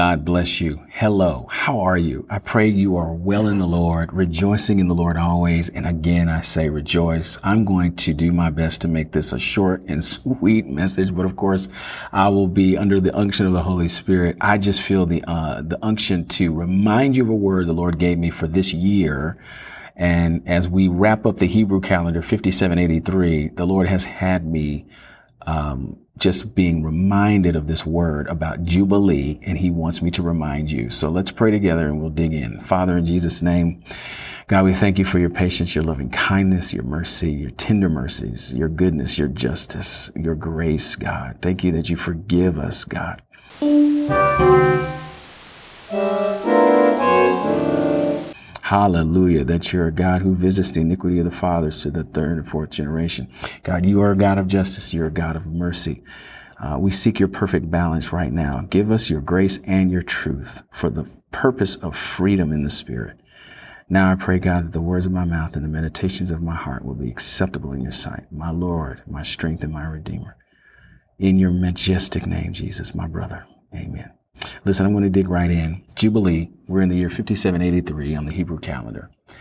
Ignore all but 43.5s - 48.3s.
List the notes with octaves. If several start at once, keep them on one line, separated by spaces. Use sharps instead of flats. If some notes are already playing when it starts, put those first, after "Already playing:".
D4
C#2 C#3 B3 G4 D5
C#2 D#3 C4 F#4
G3 G#3 E5
A3 B3 D4 E4 F4 A#4
F#2 B3 C5 C#5 G#5
F2 A2 D#3 A3 D4